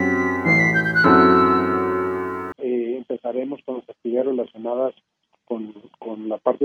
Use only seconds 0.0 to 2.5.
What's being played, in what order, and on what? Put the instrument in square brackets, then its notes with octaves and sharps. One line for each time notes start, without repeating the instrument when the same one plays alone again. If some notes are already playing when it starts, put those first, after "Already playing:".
Already playing: [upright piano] F#2 F#3 C4 G4 [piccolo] B6
[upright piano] A1 A2 E3 [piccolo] C7
[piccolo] B6
G6
G6
F#6
[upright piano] F#2 F#3 C4 E4 A4 [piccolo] E6